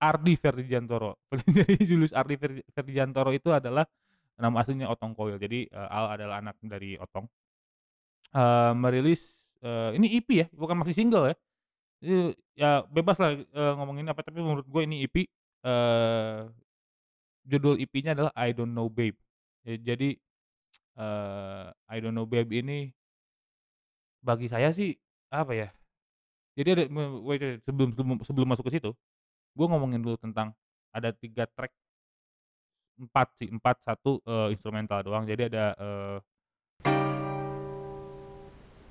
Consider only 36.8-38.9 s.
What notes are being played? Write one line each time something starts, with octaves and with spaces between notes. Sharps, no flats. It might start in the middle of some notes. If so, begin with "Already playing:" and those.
C#3 G3 D#4 G4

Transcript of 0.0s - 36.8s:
Ardi Ferdijantoro. Jadi Julius Ardi Ferdi Ferdijantoro itu adalah nama aslinya Otong Koil. Jadi, eee, Al adalah anak dari Otong. Eee, merilis, eee, ini EP ya, bukan masih single ya. Ya bebaslah, eee, ngomongin apa, tapi menurut gue ini EP, eee, judul EP-nya adalah I Don't Know Babe. Jadi, eee, I Don't Know Babe ini bagi saya sih, apa ya, jadi ada wait wait sebelum sebelum masuk ke situ, gue ngomongin dulu tentang ada 3 track 4 sih, 4, 1, eee, instrumental doang. Jadi ada, eee,